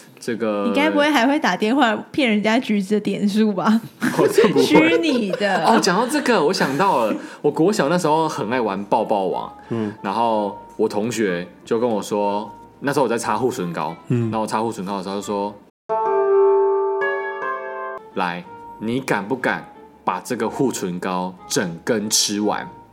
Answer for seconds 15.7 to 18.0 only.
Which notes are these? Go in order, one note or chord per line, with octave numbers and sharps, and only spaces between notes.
A3
G4
C#5
C5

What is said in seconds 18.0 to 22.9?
来，你敢不敢把这个护唇膏整根吃完，